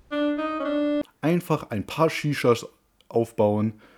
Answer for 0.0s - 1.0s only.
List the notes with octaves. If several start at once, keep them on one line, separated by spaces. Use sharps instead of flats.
D4
D#4
C#4
D4